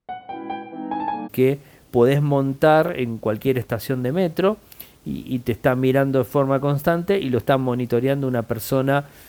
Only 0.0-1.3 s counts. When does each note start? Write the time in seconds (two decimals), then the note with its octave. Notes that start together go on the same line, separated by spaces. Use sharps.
0.09 F#5
0.29 B2 G#3 C#4 E4 G5
0.50 G5
0.71 E3 G#3 C4 D#4
0.91 G#5
1.00 A5
1.08 D3 G3 A#3 D#4 G#5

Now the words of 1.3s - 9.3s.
que podés montar en cualquier estación de metro y, te están mirando de forma constante y lo están monitoreando una persona